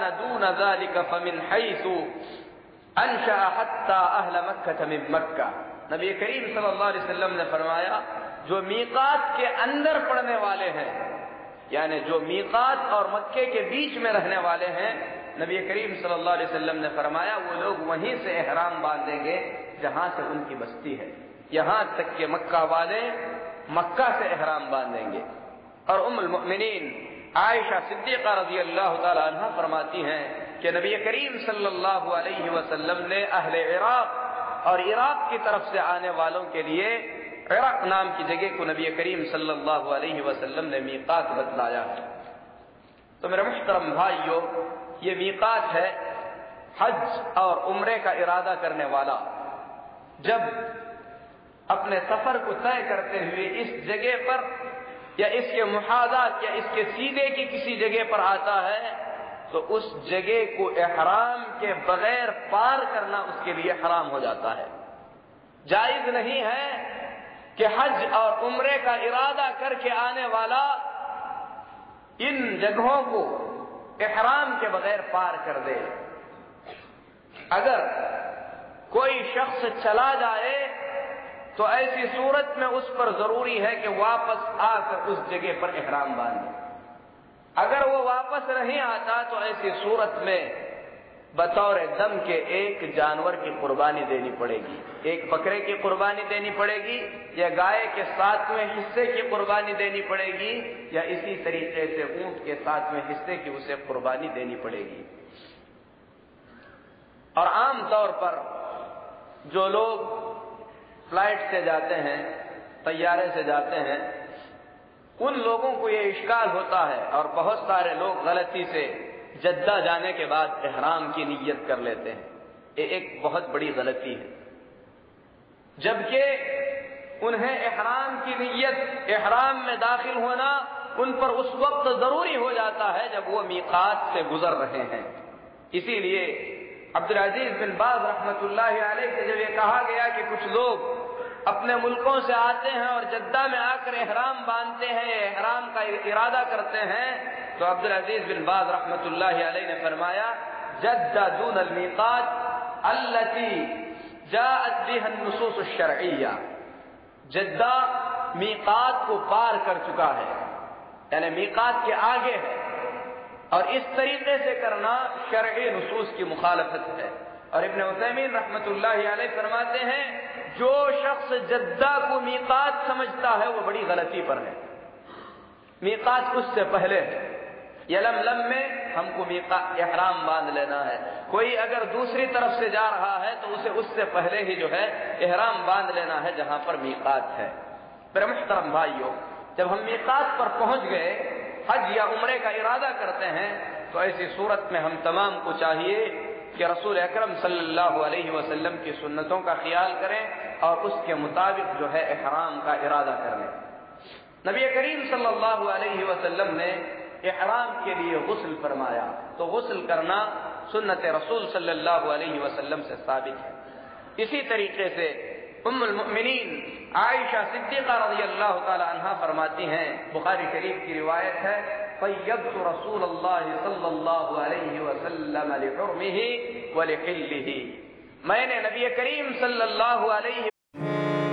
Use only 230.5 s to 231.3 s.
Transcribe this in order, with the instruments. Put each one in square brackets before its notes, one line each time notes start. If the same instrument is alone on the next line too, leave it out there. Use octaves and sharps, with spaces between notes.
[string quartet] D3 F3 G#3